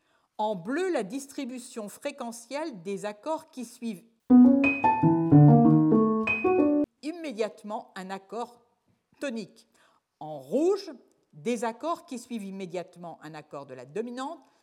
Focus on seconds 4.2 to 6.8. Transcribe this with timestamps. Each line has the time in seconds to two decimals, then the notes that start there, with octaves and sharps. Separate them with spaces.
4.30 B3
4.44 C#4
4.64 D#7
4.84 A5
5.03 E3
5.31 D3
5.48 A#3
5.65 D#3
5.91 A3
6.27 D#7
6.44 F#4
6.58 D4